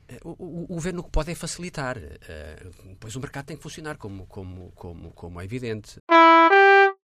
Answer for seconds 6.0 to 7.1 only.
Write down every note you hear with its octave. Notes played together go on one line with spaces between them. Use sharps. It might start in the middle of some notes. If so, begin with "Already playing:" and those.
E4
G4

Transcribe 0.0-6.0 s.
O, o, o, governo que pode é facilitar, uh, pois o mercado tem que funcionar como, como, como, como é evidente.